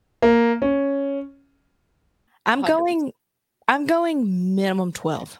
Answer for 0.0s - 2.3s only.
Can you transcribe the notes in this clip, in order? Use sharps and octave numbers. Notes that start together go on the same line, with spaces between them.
A#3
C#4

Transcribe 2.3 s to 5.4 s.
I'm Hundreds. going. I'm going minimum twelve.